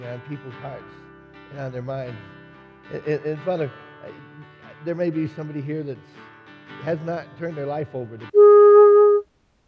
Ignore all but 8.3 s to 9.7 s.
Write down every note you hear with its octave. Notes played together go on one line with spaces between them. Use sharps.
G#4